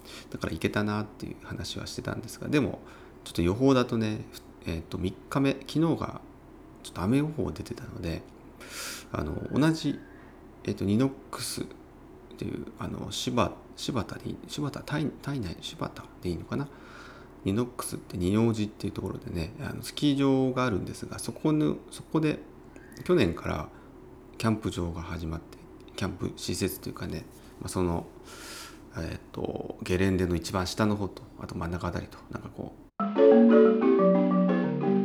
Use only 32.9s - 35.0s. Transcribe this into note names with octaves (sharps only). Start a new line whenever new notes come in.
G#3
C#4 F4 A4 C#5
A#3
D#4 F#4 A4 D5
G#3
C4 E4 G4
F#3
B3 D4
F#3
B3 E4 G#4 C5
D3
G3 B3 D#4 G4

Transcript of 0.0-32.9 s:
だから行けたなっていう話はしてたんですがでもちょっと予報だとね、えー、と3日目昨日が ちょっと雨予報出てたのであの同じ、えー、とニノックスっていうあの柴柴田でいい柴田体体内柴田でいいのかな？ニノックスって二王子っていうところでねあのスキー場があるんですがそこのそこで去年からキャンプ場が始まってキャンプ施設というかね、まあ、そのえっとゲレンデの一番下の方とあと真ん中あたりとなんかこ